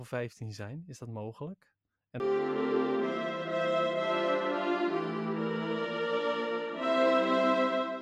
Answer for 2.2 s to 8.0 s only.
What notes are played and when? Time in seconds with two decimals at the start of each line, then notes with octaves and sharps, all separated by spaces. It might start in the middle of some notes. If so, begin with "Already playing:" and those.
Already playing: D3 A3 C4 F4 G4
2.54 G4 A#4
3.01 E3 G3 A#3 F4 C5 E5
3.48 C5 E5
3.96 G3 D4 F4 C5 E5
4.43 F4
4.90 E3 A3 E4 G4
5.37 A#4 D5
5.84 F3 A#3 D4
6.79 G3 C4 E4 C5 E5
7.26 C5 E5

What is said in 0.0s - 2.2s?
15 zijn? Is dat mogelijk? En